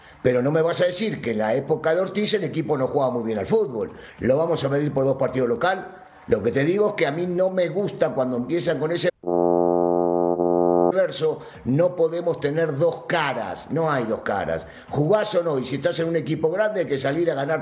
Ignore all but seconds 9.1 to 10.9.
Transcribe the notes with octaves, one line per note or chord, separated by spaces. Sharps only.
F2
F2